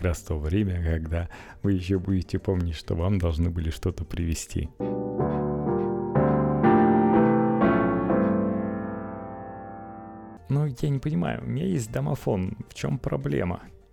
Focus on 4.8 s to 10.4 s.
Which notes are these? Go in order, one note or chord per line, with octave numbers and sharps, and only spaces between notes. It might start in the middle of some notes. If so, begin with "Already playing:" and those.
Already playing: C#2 B2 G3 B3 D4
D2 D3 F#3 B3
A#2 G3 A#3
D2 D3 G3 C4
A2 F3 A#3 D4 G4
C3 E3 A3
B1 A2 F3 A3 C#4
G2 E3 A3 C4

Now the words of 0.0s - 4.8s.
раз то время, когда вы еще будете помнить, что вам должны были что-то привезти.